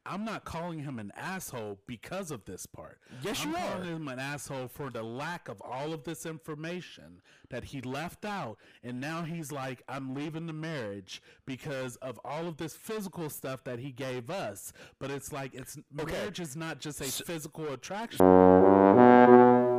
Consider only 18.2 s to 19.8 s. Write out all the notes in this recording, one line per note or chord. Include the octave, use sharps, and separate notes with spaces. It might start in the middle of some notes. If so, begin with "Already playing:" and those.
Already playing: F#2
G2
B2
B2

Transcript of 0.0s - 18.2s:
I'm not calling him an asshole because of this part. Yes, you are. I'm you calling him an asshole for the lack of all of this information that he left out. And now he's like, I'm leaving the marriage because of all of this physical stuff that he gave us. But it's like, it's marriage is not just a physical attraction.